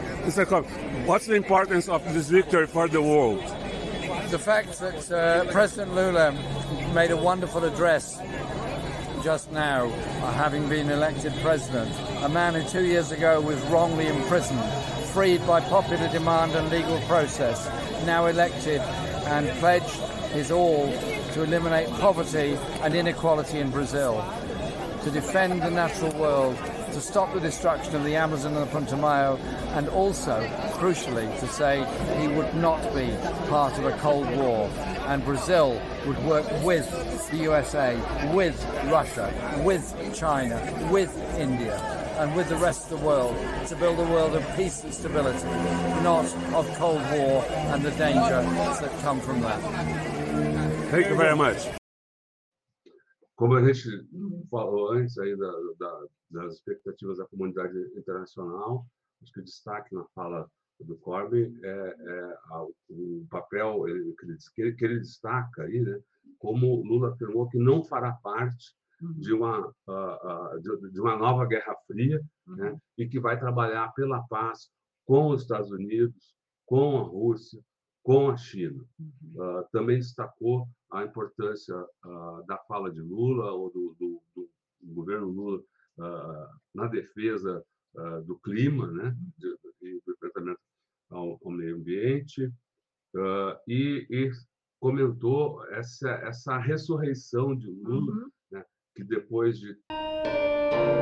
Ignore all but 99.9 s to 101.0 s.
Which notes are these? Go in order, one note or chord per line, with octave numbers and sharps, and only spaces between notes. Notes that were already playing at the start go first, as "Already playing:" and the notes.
Already playing: D#4
D4
E2 C#3 F3 A#3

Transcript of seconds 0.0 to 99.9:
Mr. Cobb, what's the importance of this victory for the world? The fact that uh, President Lula made a wonderful address just now, uh, having been elected president, a man who two years ago was wrongly imprisoned, freed by popular demand and legal process, now elected and pledged his all to eliminate poverty and inequality in Brazil, to defend the natural world, to stop the destruction of the Amazon and the Putumayo, and also, crucially, to say he would not be part of a Cold War. And Brazil would work with the USA, with Russia, with China, with India, and with the rest of the world to build a world of peace and stability, not of Cold War and the dangers that come from that. Thank you very much. Como a gente falou antes aí da, da, das expectativas da comunidade internacional, acho que o destaque na fala do Corbyn é, é o papel que, ele, que ele destaca aí, né, como Lula afirmou que não fará parte de uma, de, uma nova Guerra Fria né, e que vai trabalhar pela paz com os Estados Unidos, com a Rússia, com a China. Uh, também destacou a importância da fala de Lula ou do, do, do governo Lula na defesa do clima, né, e do enfrentamento ao, ao meio ambiente, e, e, comentou essa, essa ressurreição de Lula, uhum. né, que depois de,